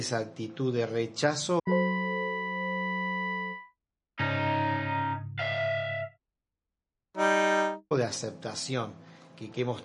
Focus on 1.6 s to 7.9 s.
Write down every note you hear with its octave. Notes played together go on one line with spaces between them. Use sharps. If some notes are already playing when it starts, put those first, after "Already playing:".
F#3 A4 C5 B5
G#2 C#3 C#4 D#4
E5 F5
G3 D#4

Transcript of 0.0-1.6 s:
esa actitud de rechazo